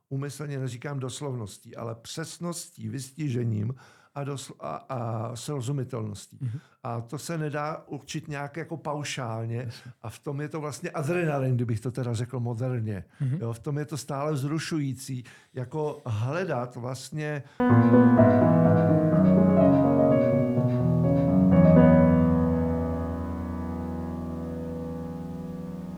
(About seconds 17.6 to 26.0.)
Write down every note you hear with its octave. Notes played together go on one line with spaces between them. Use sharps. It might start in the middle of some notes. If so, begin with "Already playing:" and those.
Already playing: B3
A#2
B3
G#2 E5
E3
G#2
D#3
F#2 D#5
C#5
G#3
C#5
E5
C#3 D#5
A#3 C#5
D#5
B2 C#5
B2
B2
E2
C#3 C#5
F#2
E2 C#5
D#5
B3 C#5